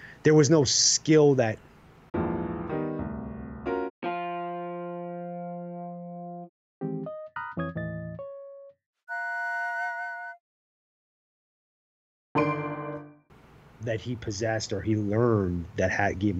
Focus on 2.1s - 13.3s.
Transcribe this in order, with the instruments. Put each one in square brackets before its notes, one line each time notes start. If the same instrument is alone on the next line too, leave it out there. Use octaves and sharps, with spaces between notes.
[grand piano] A#1 D#2 G#2 E3 F3
D#3 G3 B3 D#4
D1 C2
C#4 F4 F#4 A#4
[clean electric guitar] F3 F4
[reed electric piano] D#3 E3 G#3 C4 G4
D#5
A#5 B5 D#6 F6 F#6
F2 E3 C4 C#5 D#6 G#6
D#2 A2 E3 D#5 A6
C#5
[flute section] F5 A#5 F#6
[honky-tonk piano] G1 D#3 D4 C6 D7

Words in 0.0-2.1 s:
There was no skill that